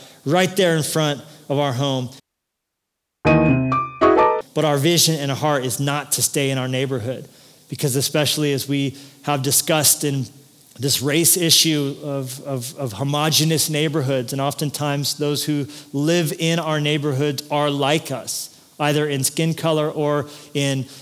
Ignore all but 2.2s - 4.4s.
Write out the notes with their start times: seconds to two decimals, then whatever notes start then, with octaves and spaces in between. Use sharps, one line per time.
3.25 D#2 D#3 E3 D#4 D#7
3.48 C3
3.72 D6
4.01 E4 F#4 G#4 D#5 C#6 D#6
4.16 A4 B4 D#5 A5 A#5 D6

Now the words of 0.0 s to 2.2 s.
right there in front of our home.